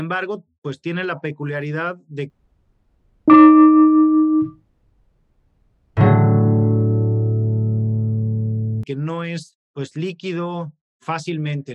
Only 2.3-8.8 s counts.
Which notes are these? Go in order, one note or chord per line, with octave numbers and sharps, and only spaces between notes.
D#4 D6
A2 D3 F#3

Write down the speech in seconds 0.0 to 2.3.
embargo, pues tiene la peculiaridad de